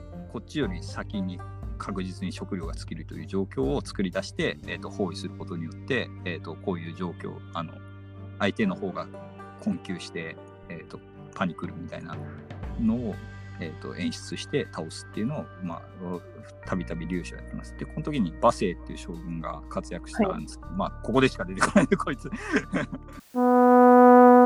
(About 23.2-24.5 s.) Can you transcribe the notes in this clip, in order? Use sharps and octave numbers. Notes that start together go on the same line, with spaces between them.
B3